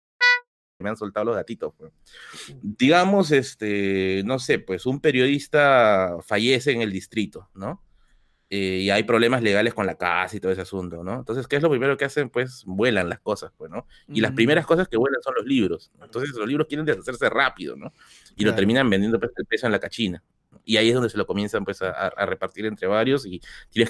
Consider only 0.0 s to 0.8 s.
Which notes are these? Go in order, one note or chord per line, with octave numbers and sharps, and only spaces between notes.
B4